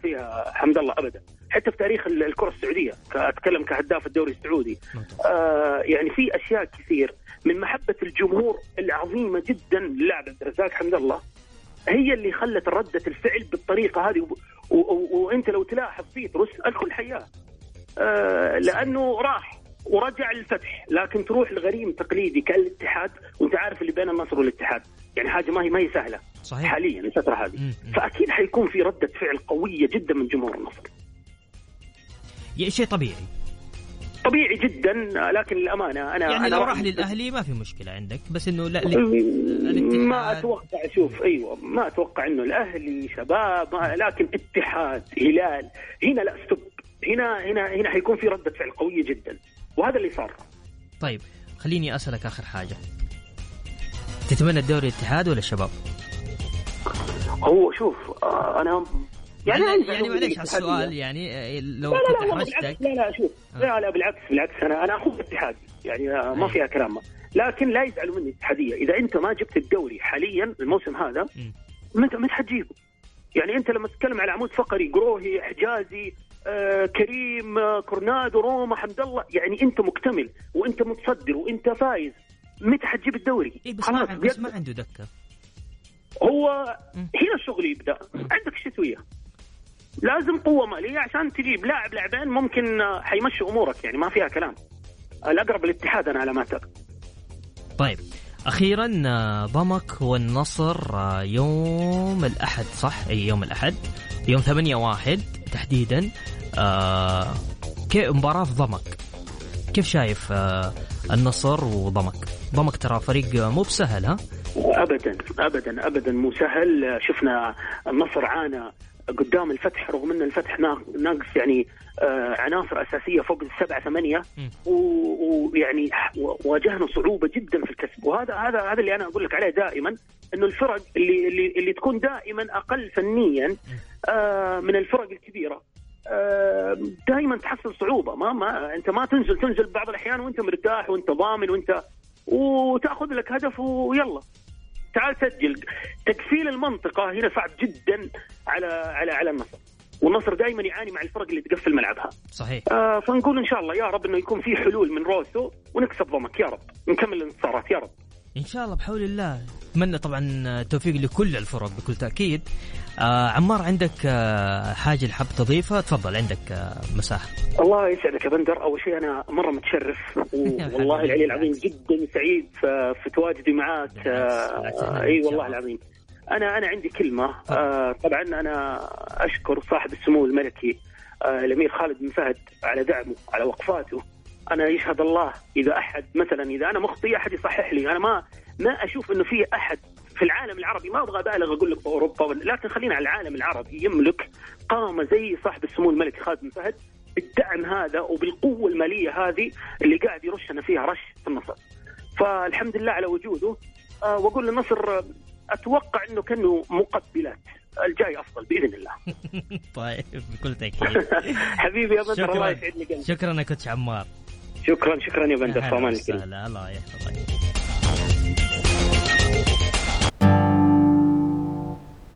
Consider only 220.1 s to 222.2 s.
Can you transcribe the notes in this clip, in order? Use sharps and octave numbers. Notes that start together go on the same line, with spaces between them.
G2 D3 F3